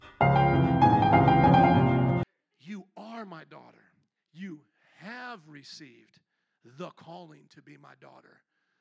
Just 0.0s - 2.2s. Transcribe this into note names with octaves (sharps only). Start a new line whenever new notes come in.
C#2 C#3 F3 F5
G5
F1 F2 E3
A#1 G#2 E3 G#5
G#5
G5
C#2 C3 E3 F5
G5
G1 F2 C#3 F3 G#5
G5
F5
C2 A#2 F3
F3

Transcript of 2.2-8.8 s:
you are my daughter. You have received the calling to be my daughter.